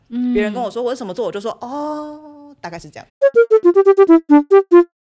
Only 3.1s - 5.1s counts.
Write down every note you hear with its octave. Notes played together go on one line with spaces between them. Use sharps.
C#5
A#4
A4
F4
G4
G4
G4
E4
D4
G4
F4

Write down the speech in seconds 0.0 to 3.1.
嗯，别人跟我说我是什么座，我就说哦。大概是这样。